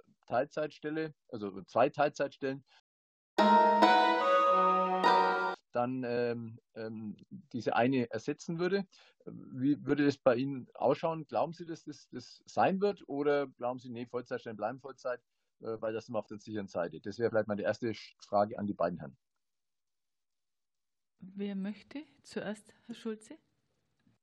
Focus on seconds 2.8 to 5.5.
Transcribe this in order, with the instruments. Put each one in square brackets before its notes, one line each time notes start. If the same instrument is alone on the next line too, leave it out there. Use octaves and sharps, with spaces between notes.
[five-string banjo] G#3 A3 A#4 [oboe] A#5
[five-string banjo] E4 F#5 [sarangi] B4
[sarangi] C#5 [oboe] D#6
[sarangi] F#3
[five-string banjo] G4 B4 A#5 [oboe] A#4